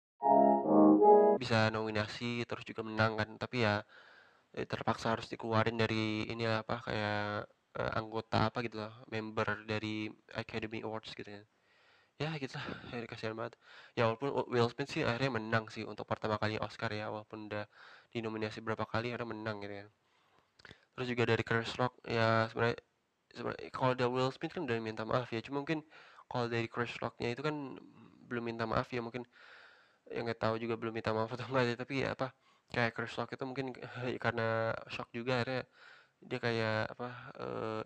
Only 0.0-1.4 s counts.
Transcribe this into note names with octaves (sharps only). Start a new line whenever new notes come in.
C#2 G#3 E5 F5 G#5 A#5
D#2 G#2
G3 G#3 A#3 E4 G#4